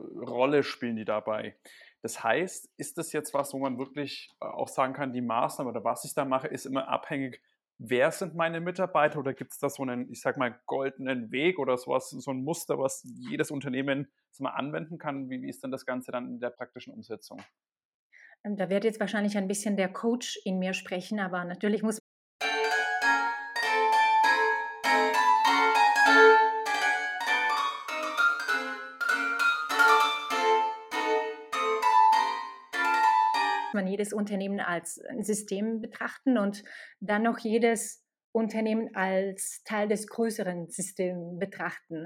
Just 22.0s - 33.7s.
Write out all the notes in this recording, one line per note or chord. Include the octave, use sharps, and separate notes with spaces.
A3 D4 F#4 A4 F5 G5
G5
F#5 G#5
A#3 C#4 F#4 G#5 A#5
A#5
C4 F4 A4 G5 A5
G5 A5
A3 C4 E4 G#5 A#5
A3 C4 D#4 G#5 A#5
A5 B5
C#4 F#4 A4 A#5 C6
G#5 A#5
G#5
A3 C#4 E4 A4 G5 A5
D4 G4 G#5
G5
F#5 G#5
A#5
B3 D4 F#4 G5 A5
D6
C#6 D#6
C4 D#4 E6
D6 E6
D#6 F6
G6
C4 E4 G#4 E6 F#6
F6
A#3 C#4 E6 F#6
D#6 F6
D4 F#4 A4 E6
F6
D6 E6
D6 E6
C4 F4 A4
B3 D#4 F#4 A4
A3 C4 D#6
A5 B5
B3 E4 G4 A#5 C6
A#3 C#4 F4 A5 B5
A5
A#5
A5 B5
D4 G4 G#5 A#5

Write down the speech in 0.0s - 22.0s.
Rolle, spielen die dabei. Das heißt, ist das jetzt was, wo man wirklich äh, auch sagen kann, die Maßnahme oder was ich da mache, ist immer abhängig wer sind meine Mitarbeiter oder gibt es da so einen, ich sag mal, goldenen Weg oder sowas, so ein Muster, was jedes Unternehmen mal anwenden kann? Wie, wie ist denn das Ganze dann in der praktischen Umsetzung? Ähm, da wird jetzt wahrscheinlich ein bisschen der Coach in mir sprechen, aber natürlich muss